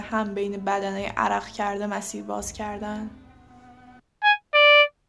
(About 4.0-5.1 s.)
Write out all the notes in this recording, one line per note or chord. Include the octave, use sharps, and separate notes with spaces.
G#5
D5